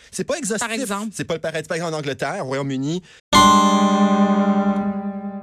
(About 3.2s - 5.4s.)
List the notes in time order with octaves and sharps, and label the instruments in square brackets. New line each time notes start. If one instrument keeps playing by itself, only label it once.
[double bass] G3 G#3 [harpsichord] D4 C6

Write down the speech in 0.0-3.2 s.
C'est pas exhaustif. Par exemple? C'est pas le paradis. Par exemple, en Angleterre, au Royaume-Uni,